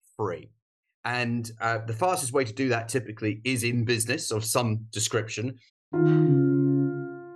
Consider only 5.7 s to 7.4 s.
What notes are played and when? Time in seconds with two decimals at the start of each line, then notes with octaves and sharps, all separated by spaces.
5.93 D#3 F4
6.26 C#3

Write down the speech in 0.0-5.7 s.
free. And uh, the fastest way to do that typically is in business of some description.